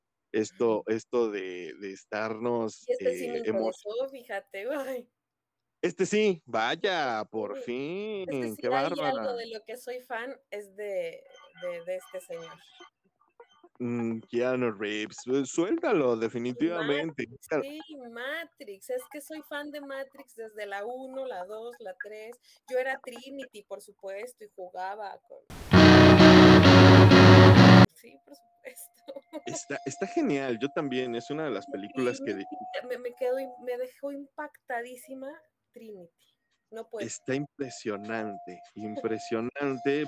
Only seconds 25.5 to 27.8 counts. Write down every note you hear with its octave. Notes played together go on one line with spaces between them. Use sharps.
F#2 F#3 D#4
F#2 F#3 D#4
G#2 F#3 C#4
G#2 F#3 C#4
A#2 F#3 C#4